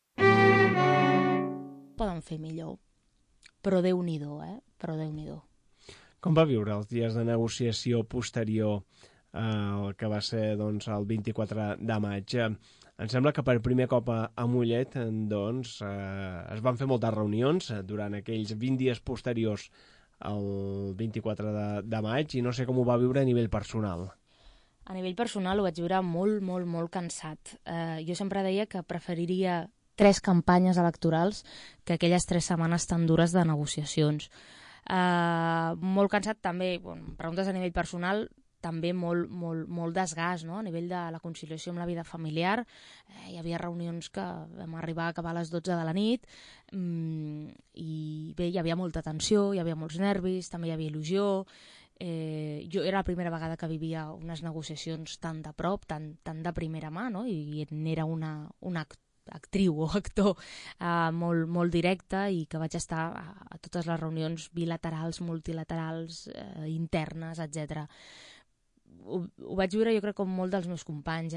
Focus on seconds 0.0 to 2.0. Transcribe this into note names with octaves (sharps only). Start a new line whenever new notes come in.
A2 F#3 B3 G4
C#3 G3 D4 F#4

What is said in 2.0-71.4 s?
poden fer millor, però Déu-n'hi-do, eh? però déu nhi com va viure els dies de negociació posterior eh, el que va ser doncs, el 24 de maig? Eh, em sembla que per primer cop a, a Mollet doncs, eh, es van fer moltes reunions eh, durant aquells 20 dies posteriors al 24 de, de maig i no sé com ho va viure a nivell personal. A nivell personal ho vaig viure molt, molt, molt cansat. Eh, jo sempre deia que preferiria tres campanyes electorals que aquelles tres setmanes tan dures de negociacions. Uh, molt cansat també, bueno, preguntes a nivell personal, també molt, molt, molt desgast no? a nivell de la conciliació amb la vida familiar. Eh, hi havia reunions que vam arribar a acabar a les 12 de la nit mm, i bé, hi havia molta tensió, hi havia molts nervis, també hi havia il·lusió. Eh, jo era la primera vegada que vivia unes negociacions tan de prop, tan, tan de primera mà, no? i, i era una, un acte actriu o actor uh, molt, molt directe i que vaig estar a, a totes les reunions bilaterals, multilaterals, uh, internes, etc. Ho, ho vaig viure jo crec com molt dels meus companys,